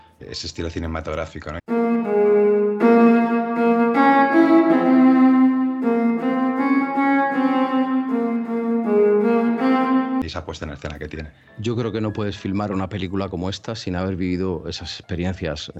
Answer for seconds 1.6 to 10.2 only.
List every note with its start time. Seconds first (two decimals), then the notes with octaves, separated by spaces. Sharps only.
1.69 A#3
2.05 G#3
2.81 A#3
3.56 A#3
3.95 C#4
4.32 E4
4.70 C4
5.83 A#3
6.20 C4
6.58 C#4
6.96 C#4
7.33 C4
8.09 A#3
8.46 A#3
8.85 G#3
9.21 A#3
9.59 C4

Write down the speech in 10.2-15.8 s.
y esa puesta en escena que tiene. Yo creo que no puedes filmar una película como esta sin haber vivido esas experiencias.